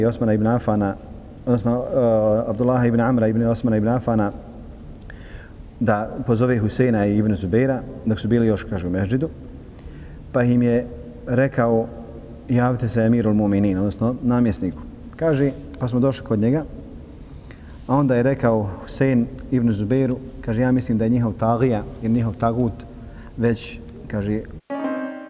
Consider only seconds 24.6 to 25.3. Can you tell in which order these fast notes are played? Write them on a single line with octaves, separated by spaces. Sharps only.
C#4 D5 D#4 C4